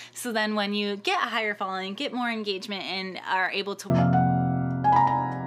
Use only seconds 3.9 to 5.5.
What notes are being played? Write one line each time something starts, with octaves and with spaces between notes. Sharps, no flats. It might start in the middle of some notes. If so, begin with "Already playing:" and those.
Already playing: F2 C3 F3 A#3 E5
F5
F#5
G#5
B5
A#5
A#5